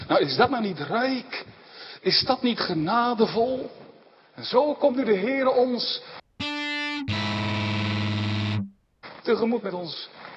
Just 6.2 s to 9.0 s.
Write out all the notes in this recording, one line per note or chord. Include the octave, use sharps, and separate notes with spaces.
D4
G#2 E4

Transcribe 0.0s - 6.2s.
Nou, is dat nou niet rijk? Is dat niet genadevol? En zo komt nu de Heer ons